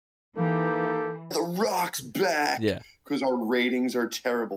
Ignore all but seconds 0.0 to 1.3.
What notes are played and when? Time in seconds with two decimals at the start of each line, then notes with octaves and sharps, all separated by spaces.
0.37 E3 A#3 D#4 G4 A4